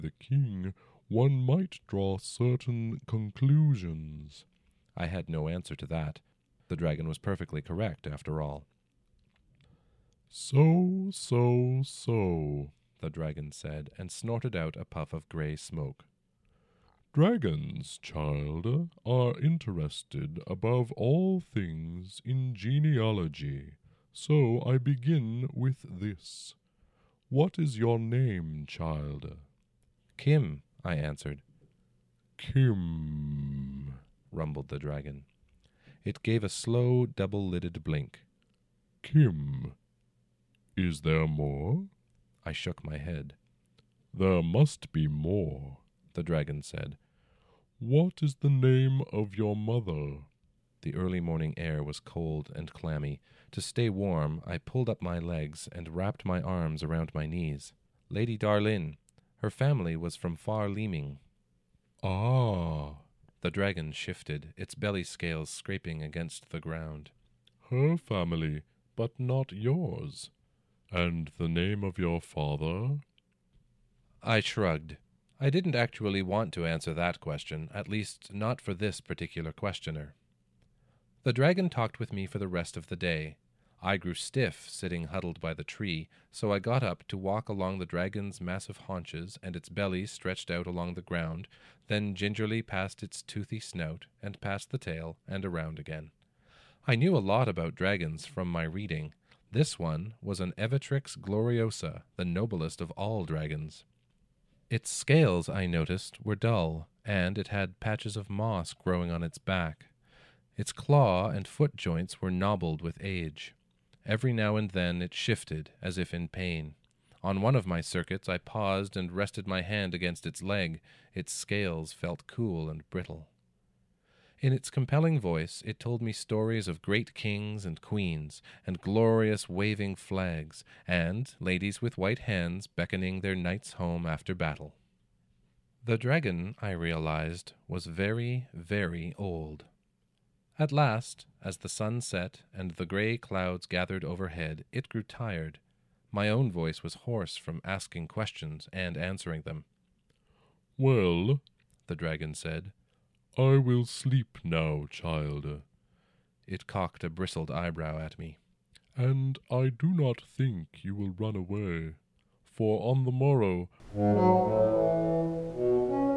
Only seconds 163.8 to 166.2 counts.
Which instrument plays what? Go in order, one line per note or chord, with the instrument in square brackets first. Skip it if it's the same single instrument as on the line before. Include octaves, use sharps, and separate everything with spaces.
[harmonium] G#2
F#3
A2
E3
B2
C#4